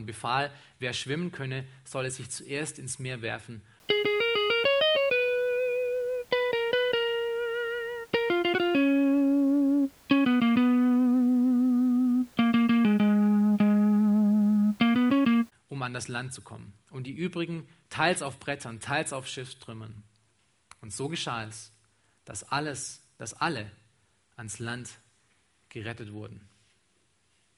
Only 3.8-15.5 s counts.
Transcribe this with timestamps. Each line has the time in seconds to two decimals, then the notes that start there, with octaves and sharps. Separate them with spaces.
3.90 G#4
4.05 G#4
4.20 A#4
4.35 G#4
4.50 A#4
4.65 C#5
4.81 D#5
4.96 C#5
5.11 B4
6.32 B4
6.53 A#4
6.73 B4
6.93 A#4
8.14 A#4
8.30 F4
8.45 F4
8.55 F#4
8.60 F4
8.75 C#4
10.11 C#4
10.26 B3
10.42 A#3
10.57 B3
12.39 A#3
12.54 A#3
12.69 A#3
12.85 G#3
13.00 G#3
13.60 G#3
14.81 A#3
14.96 B3
15.11 C#4
15.26 A#3